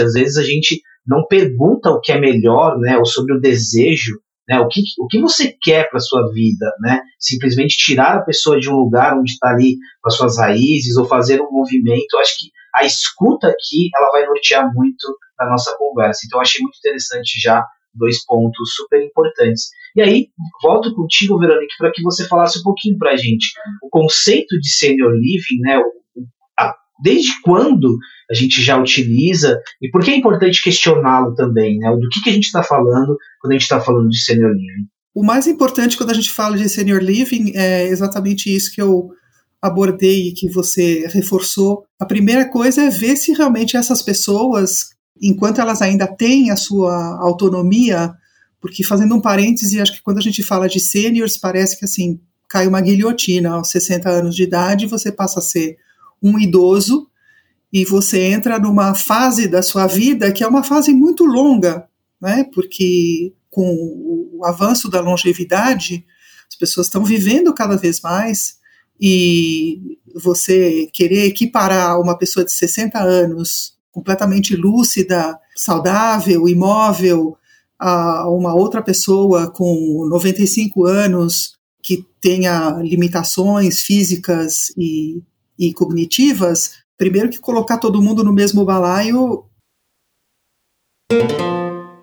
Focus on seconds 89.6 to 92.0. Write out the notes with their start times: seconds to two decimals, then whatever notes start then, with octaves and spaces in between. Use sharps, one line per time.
91.10 A#3
91.20 B2
91.29 D3
91.39 F3